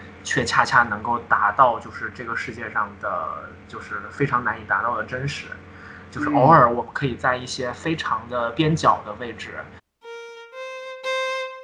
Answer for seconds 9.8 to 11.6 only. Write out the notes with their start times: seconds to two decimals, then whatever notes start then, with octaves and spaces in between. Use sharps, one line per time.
10.04 A#4
10.53 C5
11.04 C5